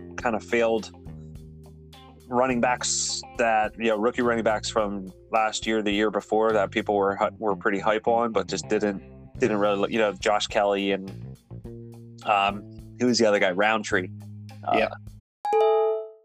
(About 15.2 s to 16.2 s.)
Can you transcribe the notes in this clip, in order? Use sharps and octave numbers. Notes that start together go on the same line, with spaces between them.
G#5
A4
E5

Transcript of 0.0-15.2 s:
kind of failed running backs that you know rookie running backs from last year, the year before that people were were pretty hype on, but just didn't didn't really you know Josh Kelley and um, who was the other guy Rountree. uh, yeah,